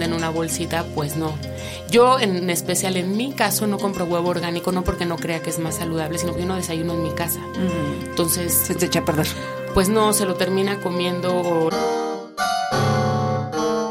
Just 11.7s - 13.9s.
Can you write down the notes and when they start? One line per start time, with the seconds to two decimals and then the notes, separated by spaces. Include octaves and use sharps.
11.71 G3 A#3 D#4
12.38 D5 F5 F#5 B5 D#6
12.72 G#2 C#3 A3 C4 D4 F#4
13.53 D#3 A3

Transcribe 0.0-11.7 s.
en una bolsita, pues no. Yo, en especial en mi caso, no compro huevo orgánico, no porque no crea que es más saludable, sino que yo no desayuno en mi casa. Entonces, Se te echa a perder. pues no, se lo termina comiendo o